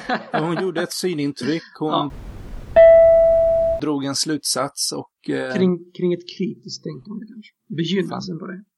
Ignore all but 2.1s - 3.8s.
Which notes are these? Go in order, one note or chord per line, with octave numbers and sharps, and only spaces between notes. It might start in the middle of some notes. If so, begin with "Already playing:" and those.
E5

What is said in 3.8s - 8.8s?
drog en slutsats och... Uh, kring, kring ett kritiskt tänkande kanske. Begynnelsen på det.